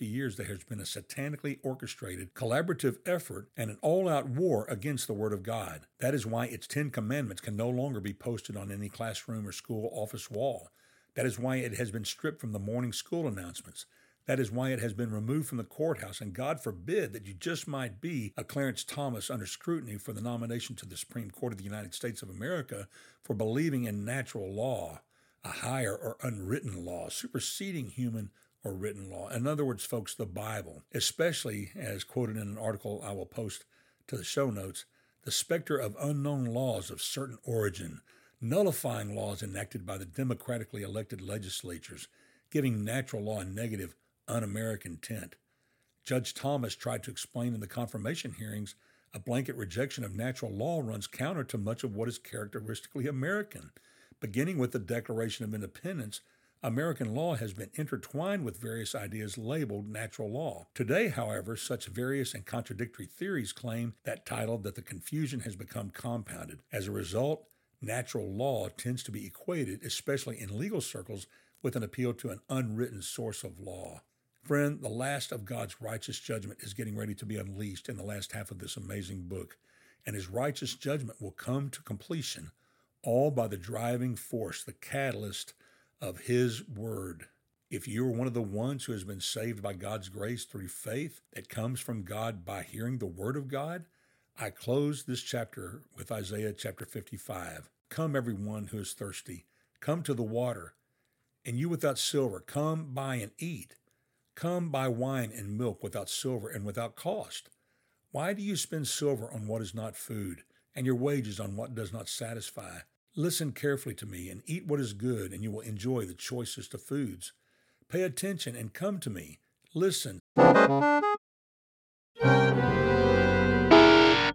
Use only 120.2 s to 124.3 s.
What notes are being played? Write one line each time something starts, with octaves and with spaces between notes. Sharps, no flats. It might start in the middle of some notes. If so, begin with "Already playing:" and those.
C#3 E3 F3 B3 C4 D4
G3 A3 C#4 B4 C5 D#5
C#3
D4
G#4
C3 G3 C#4 A#4 G5
F#1 F#2 B3 G4 B4 C5
D4 E4 G#4 A#4